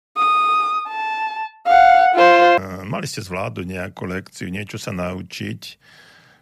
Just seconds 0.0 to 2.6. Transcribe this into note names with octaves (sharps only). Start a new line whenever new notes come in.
D#6
A5
F5 F#5
F4 C5